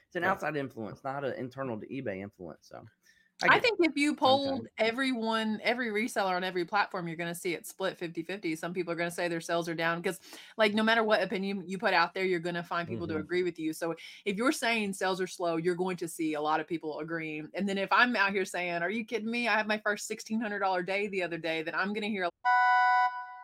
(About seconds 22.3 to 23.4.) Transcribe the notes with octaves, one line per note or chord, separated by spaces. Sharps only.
F#5 B5